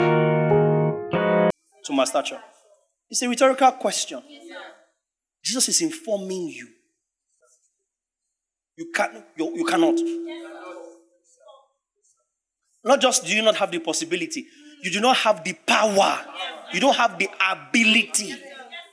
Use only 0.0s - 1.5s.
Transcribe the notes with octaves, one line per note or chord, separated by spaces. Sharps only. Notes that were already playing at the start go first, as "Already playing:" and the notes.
Already playing: D#3 A#3 D#4 F4 F#4 A#4
G#4
F3 G#3 D#4 F#4 B4